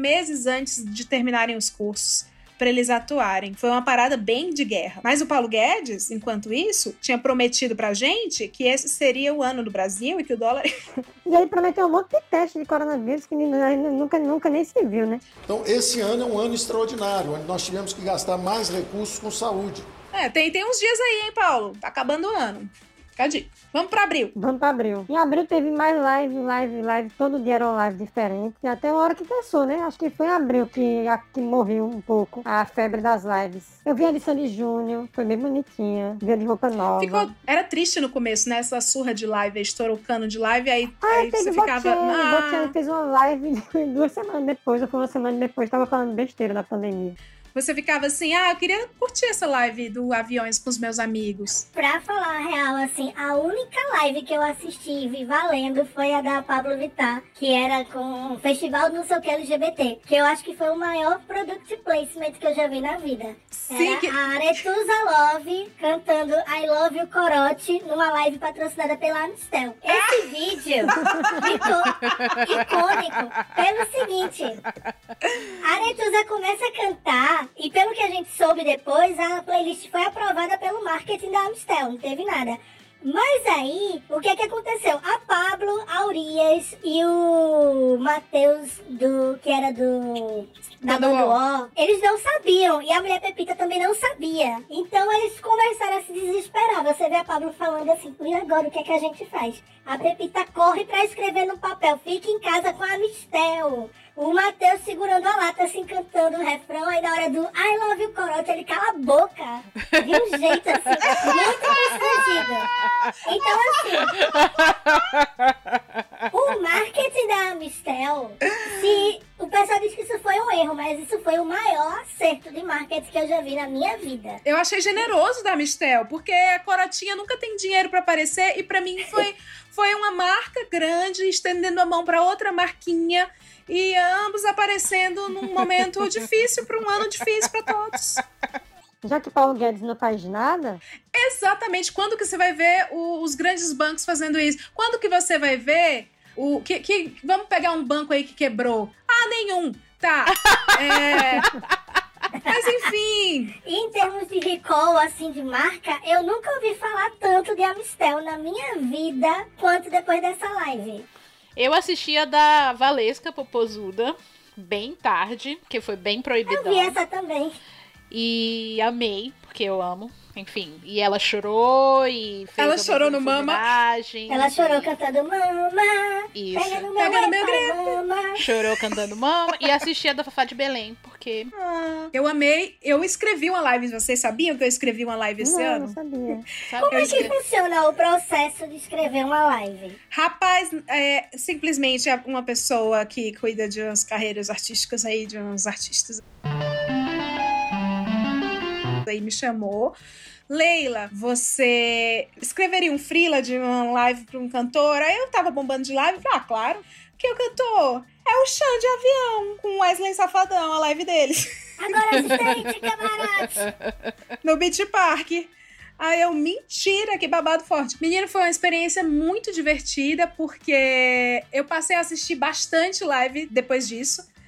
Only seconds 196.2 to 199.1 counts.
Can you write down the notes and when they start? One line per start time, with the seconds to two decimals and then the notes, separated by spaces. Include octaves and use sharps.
196.45 D3
196.61 D5
196.89 C4
197.06 E4
197.19 D4
197.39 G#5
197.72 G3
198.07 A3
198.24 C#4
198.42 G4
198.62 F4
198.84 B2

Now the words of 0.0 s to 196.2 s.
meses antes de terminarem os cursos para eles atuarem. Foi uma parada bem de guerra. Mas o Paulo Guedes, enquanto isso, tinha prometido pra gente que esse seria o ano do Brasil e que o dólar. e ele prometeu um monte de teste de coronavírus que nunca, nunca nem se viu, né? Então, esse ano é um ano extraordinário, onde nós tivemos que gastar mais recursos com saúde. É, tem, tem uns dias aí, hein, Paulo? Tá acabando o ano. Cadê? Vamos para abril. Vamos para abril. Em abril teve mais live, live, live. Todo dia era uma live diferente. E até a hora que passou, né? Acho que foi em abril que, a, que morreu um pouco a febre das lives. Eu vi a lição de Júnior, foi bem bonitinha. Vi de roupa nova. Ficou, era triste no começo, né? Essa surra de live, estourou o cano de live. Aí, ah, aí você ficava. Ah. fez uma live duas semanas depois, ou foi uma semana depois, tava falando besteira da pandemia você ficava assim, ah, eu queria curtir essa live do Aviões com os meus amigos. Pra falar a real, assim, a única live que eu assisti e vi valendo foi a da Pablo Vittar, que era com o Festival não sei o que LGBT, que eu acho que foi o maior product placement que eu já vi na vida. Sim, era que... a Aretusa Love cantando I Love You Corote numa live patrocinada pela Amistel. Esse vídeo ficou icônico pelo seguinte, a Aretusa começa a cantar e pelo que a gente soube depois, a playlist foi aprovada pelo marketing da Amstel, não teve nada. Mas aí, o que é que aconteceu? A Pablo, a Urias e o Matheus, do, que era do da Banduó, eles não sabiam. E a mulher Pepita também não sabia. Então eles começaram a se desesperar. Você vê a Pablo falando assim, e agora o que é que a gente faz? A Pepita corre para escrever no papel, fique em casa com a Mistel. O Matheus segurando a lata, assim, cantando o refrão. Aí na hora do I love you, corote, ele cala a boca. De um jeito, assim, muito constrangido. Então, assim, o marketing da Amistel, se o pessoal diz que isso foi um erro, mas isso foi o maior acerto de marketing que eu já vi na minha vida. Eu achei generoso da Amistel, porque a Corotinha nunca tem dinheiro para aparecer e para mim foi, foi uma marca grande estendendo a mão para outra marquinha e ambos aparecendo num momento difícil para um ano difícil para todos. Já que Paulo Guedes não faz nada? Exatamente. Quando que você vai ver o, os grandes bancos fazendo isso? Quando que você vai ver o que, que vamos pegar um banco aí que quebrou? Ah, nenhum. Tá. É, mas enfim. Em termos de recall, assim, de marca, eu nunca ouvi falar tanto de Amistel na minha vida quanto depois dessa live. Eu assistia da Valesca Popozuda bem tarde, que foi bem proibidão. Eu vi essa também. E amei, porque eu amo. Enfim, e ela chorou e fez Ela chorou no mama. Ela chorou cantando mama. Isso. Pega no meu, Pega no meu grito. Chorou cantando mama e assistia da Fafá de Belém, porque ah, eu amei. Eu escrevi uma live, vocês sabiam que eu escrevi uma live esse não, ano? Não sabia. Como é que funciona o processo de escrever uma live? Rapaz, é simplesmente uma pessoa que cuida de umas carreiras artísticas aí, de uns artistas